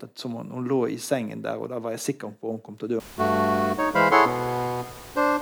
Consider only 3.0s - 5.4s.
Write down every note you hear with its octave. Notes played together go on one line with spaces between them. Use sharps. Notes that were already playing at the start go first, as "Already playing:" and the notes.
G2 A3 F#4
D#4 C#5
E3 G#3 C5 F5 B5
E4 G#4 A4 C#5 F#5 C6
B2 B3
D4 C5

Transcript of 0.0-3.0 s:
At som hun, hun lå i sengen der, og da var jeg sikker på at hun kom til å dø.